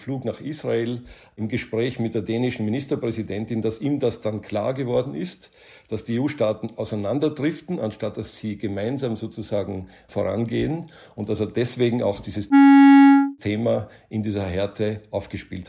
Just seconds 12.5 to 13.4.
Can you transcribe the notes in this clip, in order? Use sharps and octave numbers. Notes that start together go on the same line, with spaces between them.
C#4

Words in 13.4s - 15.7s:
Thema in dieser Härte aufgespielt